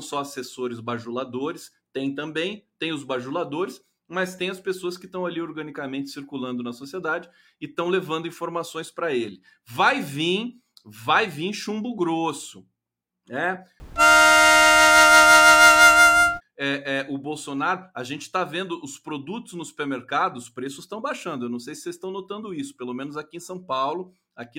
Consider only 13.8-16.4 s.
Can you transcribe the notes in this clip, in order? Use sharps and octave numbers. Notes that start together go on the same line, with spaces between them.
D#4 F5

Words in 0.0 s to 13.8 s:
só assessores bajuladores, tem também, tem os bajuladores, mas tem as pessoas que estão ali organicamente circulando na sociedade e estão levando informações para ele. Vai vir, vai vir chumbo grosso, né?